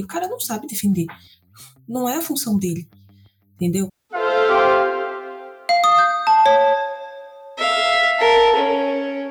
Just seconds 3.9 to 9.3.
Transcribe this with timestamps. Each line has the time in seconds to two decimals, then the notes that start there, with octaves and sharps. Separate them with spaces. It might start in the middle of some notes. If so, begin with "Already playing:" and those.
4.14 F4 A4 C5 E5 F5
4.49 C4 G4
5.69 F5
5.84 D#6
5.98 G6
6.27 A5
6.46 C#5
7.58 E5 F5
8.19 A#4 A5
8.55 C#4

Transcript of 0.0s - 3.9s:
O cara não sabe defender. Não é a função dele. Entendeu?